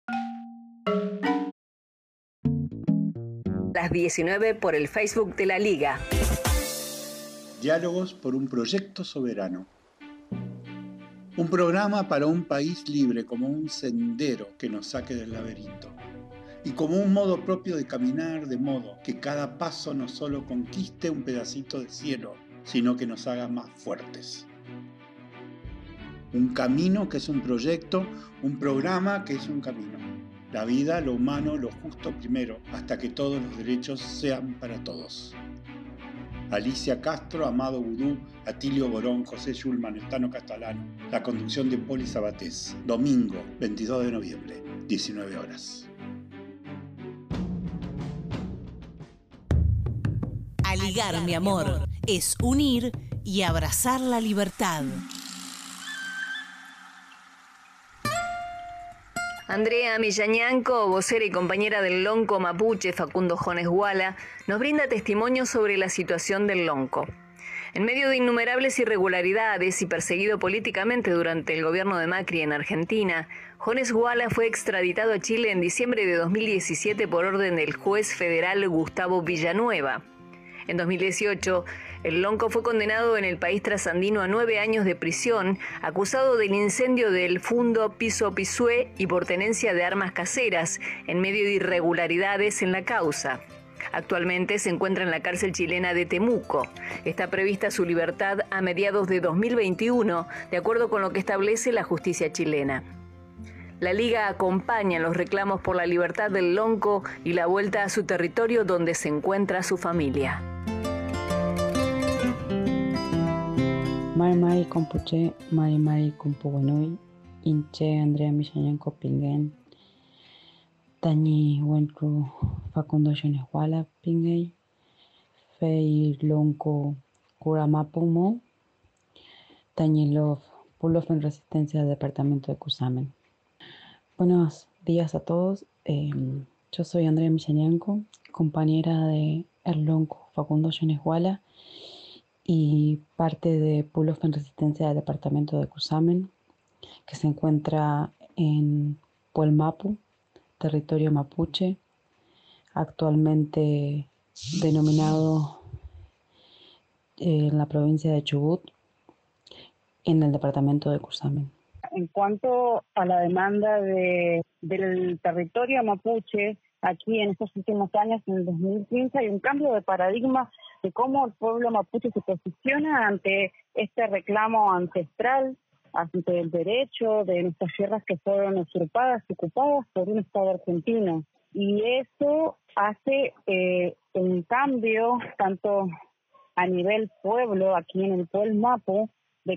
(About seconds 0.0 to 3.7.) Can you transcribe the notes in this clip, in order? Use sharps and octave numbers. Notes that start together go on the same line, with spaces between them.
A#3 G5
F#3 G3 G#4 D#5
C#4 D4 A#4 F#5 B5
F2 D3 A#3
A1
E3 G#3 C#4
A#2
G#1 F#2